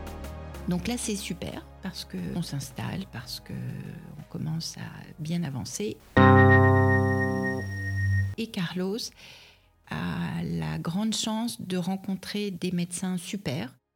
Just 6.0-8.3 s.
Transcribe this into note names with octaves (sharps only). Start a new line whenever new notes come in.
G2 C3 A#6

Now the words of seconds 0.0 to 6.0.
Donc là, c'est super parce qu'on s'installe, parce qu'on commence à bien avancer.